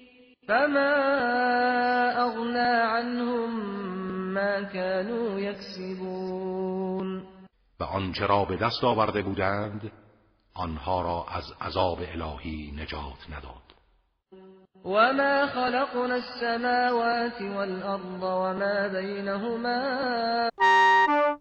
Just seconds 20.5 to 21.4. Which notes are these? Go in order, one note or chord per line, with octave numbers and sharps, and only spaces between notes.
G4 A#5
D4